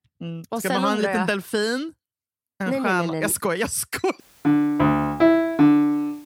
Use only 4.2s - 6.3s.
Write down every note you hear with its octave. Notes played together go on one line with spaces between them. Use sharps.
D3
D2
E4
D3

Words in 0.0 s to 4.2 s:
Mm. Och Ska man ha en liten jag- delfin? En Nej, nej, stjärna? nej, nej. Jag skojar, jag skojar.